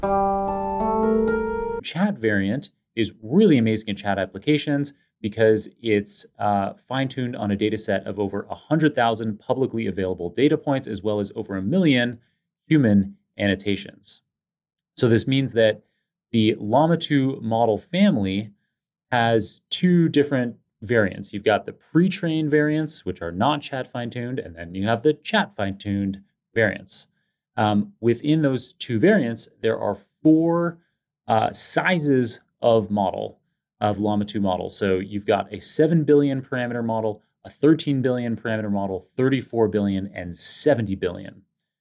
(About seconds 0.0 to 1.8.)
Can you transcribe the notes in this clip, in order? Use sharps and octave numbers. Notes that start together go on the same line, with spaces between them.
G3
A5
A3
A#4
A#4